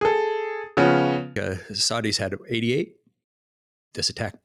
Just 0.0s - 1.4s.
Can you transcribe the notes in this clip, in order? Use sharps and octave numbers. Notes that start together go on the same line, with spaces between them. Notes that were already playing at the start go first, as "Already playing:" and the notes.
G#4 A4
C#3 F3 B3 C#4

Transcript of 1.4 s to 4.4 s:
uh, Saudis had 88. This attack